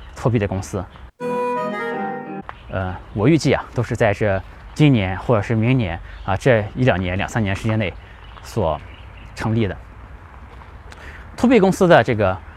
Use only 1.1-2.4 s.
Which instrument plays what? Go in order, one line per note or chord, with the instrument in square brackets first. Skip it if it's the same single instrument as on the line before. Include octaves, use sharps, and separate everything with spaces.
[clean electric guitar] E2 B2 G#3 [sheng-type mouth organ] B4
[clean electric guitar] E2 B2 G#3 [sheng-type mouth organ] D#5
[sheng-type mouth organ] G#4
A#4
[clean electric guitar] G#2 D#3 G3 B3 G4
D#3 G3